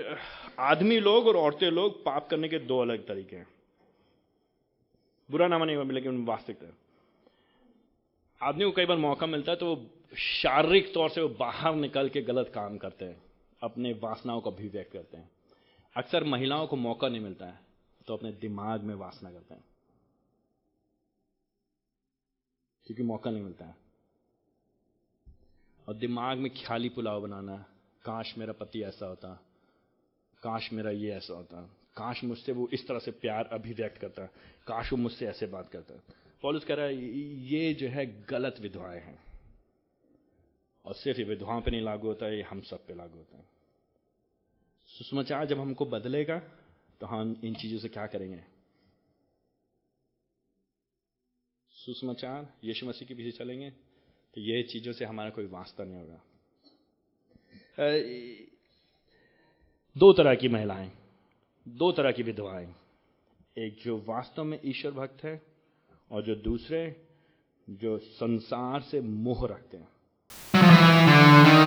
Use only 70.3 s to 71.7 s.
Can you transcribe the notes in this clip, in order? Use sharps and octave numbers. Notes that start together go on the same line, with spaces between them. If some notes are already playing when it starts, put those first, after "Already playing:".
F#3
F3
E3
D3
D#3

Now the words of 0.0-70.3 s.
आदमी लोग और औरतें लोग पाप करने के दो अलग तरीके हैं। बुरा नामा नहीं लेकिन वास्तविकता आदमी को कई बार मौका मिलता है तो वो शारीरिक तौर से वो बाहर निकल के गलत काम करते हैं, अपने वासनाओं को अभिव्यक्त करते हैं। अक्सर महिलाओं को मौका नहीं मिलता है तो अपने दिमाग में वासना करते हैं। क्योंकि मौका नहीं मिलता है। और दिमाग में ख्याली पुलाव बनाना, काश मेरा पति ऐसा होता, काश मेरा ये ऐसा होता, काश मुझसे वो इस तरह से प्यार अभिव्यक्त करता, काश वो मुझसे ऐसे बात करता। पॉलिस कह रहा है, ये जो है गलत विधवाएँ हैं। और सिर्फ़ ये विधवाओं पे नहीं लागू होता है ये हम सब पे लागू होता है। सुषमाचार जब हमको बदलेगा तो हम इन चीज़ों से क्या करेंगे? सुषमाचार यीशु मसीह के पीछे चलेंगे तो ये चीज़ों से हमारा कोई वास्ता नहीं होगा। दो तरह की महिलाएँ, दो तरह की विधवाएँ। एक जो वास्तव में ईश्वर भक्त है और जो दूसरे जो संसार से मोह रखते हैं,